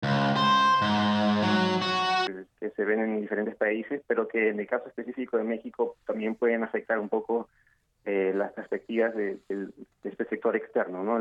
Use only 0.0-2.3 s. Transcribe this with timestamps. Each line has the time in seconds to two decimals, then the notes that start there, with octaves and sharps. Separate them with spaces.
0.03 C#2
0.36 C5
0.82 G#2
1.42 F#3
1.82 F#4